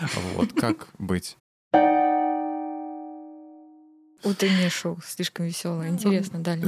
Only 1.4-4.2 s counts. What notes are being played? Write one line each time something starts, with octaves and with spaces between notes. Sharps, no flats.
D#4 D5 F#5 G5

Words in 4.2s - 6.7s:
Утреннее шоу слишком веселое. Интересно, далее.